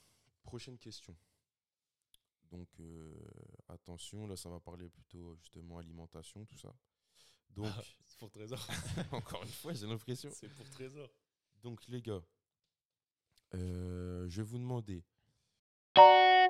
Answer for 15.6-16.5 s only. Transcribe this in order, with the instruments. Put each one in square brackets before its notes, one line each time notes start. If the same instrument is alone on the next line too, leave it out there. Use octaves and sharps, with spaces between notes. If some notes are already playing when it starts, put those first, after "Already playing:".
[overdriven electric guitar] F#4 [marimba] D5 A#5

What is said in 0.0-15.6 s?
prochaine question. Donc, euh, attention, là, ça va parler plutôt justement alimentation, tout ça. Donc, c'est pour Trésor. encore une fois, j'ai l'impression. c'est pour Trésor. Donc les gars, euh, je vais vous demander